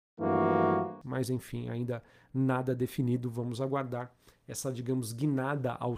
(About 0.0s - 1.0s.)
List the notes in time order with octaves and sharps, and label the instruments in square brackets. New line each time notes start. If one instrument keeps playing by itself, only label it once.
[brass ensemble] G2 E3 F3 A3 A#3 F#4